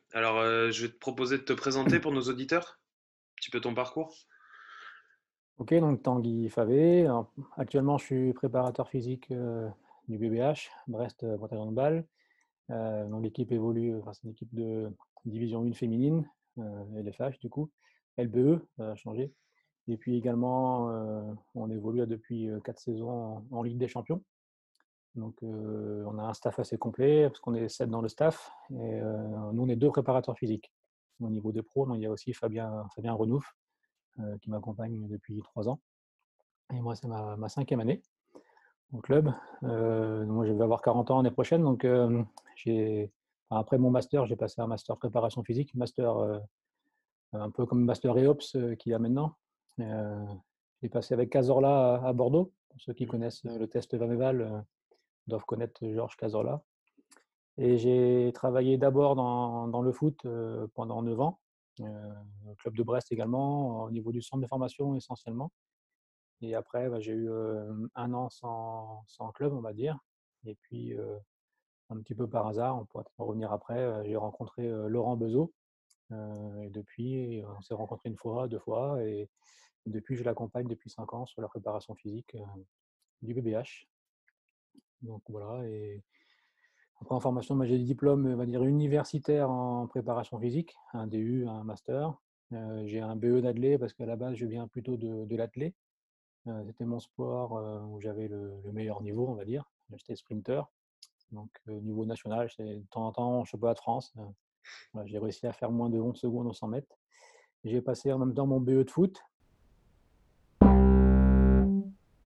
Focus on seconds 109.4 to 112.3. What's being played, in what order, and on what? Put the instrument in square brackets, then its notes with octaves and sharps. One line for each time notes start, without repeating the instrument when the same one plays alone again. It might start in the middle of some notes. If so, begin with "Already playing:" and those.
[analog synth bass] C2 [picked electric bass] G3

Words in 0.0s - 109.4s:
Alors, je vais te proposer de te présenter pour nos auditeurs. Un petit peu ton parcours. Ok, donc Tanguy Favé. actuellement, je suis préparateur physique du BBH, Brest Bretagne Handball. Euh, l'équipe évolue, enfin, c'est une équipe de division 1 féminine, LFH du coup. LBE, ça a changé. Et puis également, euh, on évolue depuis euh, quatre saisons en, Ligue des Champions. Donc, euh, on a un staff assez complet parce qu'on est sept dans le staff. Et nous, on est deux préparateurs physiques. Au niveau des pros, il y a aussi Fabien, Renouf qui m'accompagne depuis trois ans. Et moi, c'est ma, cinquième année au club. moi, je vais avoir 40 ans l'année prochaine. Donc, après mon master, j'ai passé un master préparation physique, master un peu comme master EOPS qu'il y a maintenant. Euh, j'ai passé avec Cazorla à, Bordeaux. Pour ceux qui mmh. connaissent euh, le test Vameval, euh, doivent connaître Georges Cazorla. Et j'ai travaillé d'abord dans, dans, le foot pendant 9 ans, au club de Brest également, au niveau du centre de formation essentiellement. Et après, bah, j'ai eu un an sans, sans, club, on va dire. Et puis, un petit peu par hasard, on pourra revenir après, j'ai rencontré Laurent Bezot. et depuis, on s'est rencontré une fois, deux fois. Et, depuis, je l'accompagne depuis 5 ans sur la préparation physique du BBH. Donc voilà. Et après, en formation, j'ai des diplômes on va dire, universitaires en préparation physique, un DU, un master. j'ai un BE d'athlé parce qu'à la base, je viens plutôt de, de l'athlé. C'était mon sport où j'avais le, meilleur niveau, on va dire. J'étais sprinter. Donc, niveau national, de temps en temps en championnat de France. j'ai réussi à faire moins de 11 secondes au 100 mètres. J'ai passé en même temps mon BE de foot,